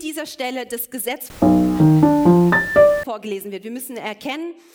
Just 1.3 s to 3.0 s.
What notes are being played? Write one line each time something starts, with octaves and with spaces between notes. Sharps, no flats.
B1
D#3
D4
F3
A6
D5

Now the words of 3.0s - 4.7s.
vorgelesen wird. Wir müssen erkennen,